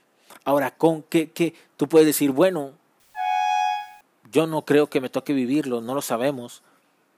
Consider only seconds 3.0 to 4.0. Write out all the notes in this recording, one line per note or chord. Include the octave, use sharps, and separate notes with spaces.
F#5 G#5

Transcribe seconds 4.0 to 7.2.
yo no creo que me toque vivirlo, no lo sabemos.